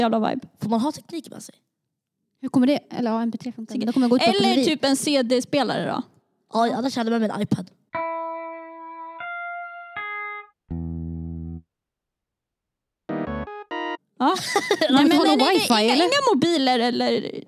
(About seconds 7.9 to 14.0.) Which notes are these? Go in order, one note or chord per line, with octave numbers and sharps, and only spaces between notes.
E4
F5
G#4
E2
D#3 G3 A#3 B3 D#4 E4
D2 A3 B3 C#5
G#4
D#4 F4 A#4 A#5 B5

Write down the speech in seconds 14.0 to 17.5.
Ja. Nej, men nej, nej, wifi, inga, eller? inga mobiler eller